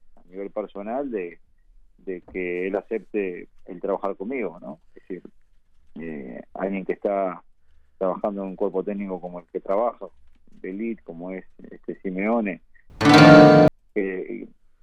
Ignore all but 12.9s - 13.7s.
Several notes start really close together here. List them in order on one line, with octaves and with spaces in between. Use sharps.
A2 D3 B3 D#3 F3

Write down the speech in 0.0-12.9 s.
a nivel personal de, de que él acepte el trabajar conmigo, ¿no? Es decir, eh, alguien que está trabajando en un cuerpo técnico como el que trabaja, de como es este Simeone,